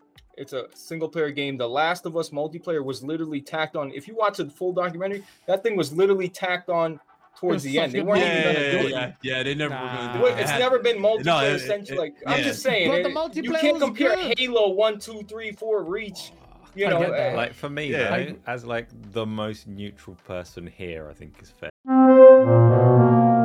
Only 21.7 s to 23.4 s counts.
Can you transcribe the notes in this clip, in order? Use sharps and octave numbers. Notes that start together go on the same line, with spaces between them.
C4
C5
A#2
B2
A#3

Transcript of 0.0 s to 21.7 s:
it's a single player game. The Last of Us multiplayer was literally tacked on. If you watch the full documentary, that thing was literally tacked on towards the end. They weren't Yeah, even yeah, gonna yeah, do it. yeah, yeah, they never were gonna do it. It's never been multiplayer No, it- essentially. it- Like I'm just saying, But the multiplayer you can't compare good. Halo one, two, three, four, Reach. You know, uh, Like for me, Yeah. though, as like the most neutral person here, I think is fair.